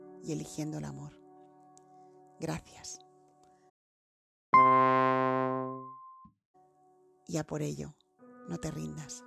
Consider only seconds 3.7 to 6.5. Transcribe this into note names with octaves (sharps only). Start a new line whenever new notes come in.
C3 C6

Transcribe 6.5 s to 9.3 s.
Y a por ello, no te rindas.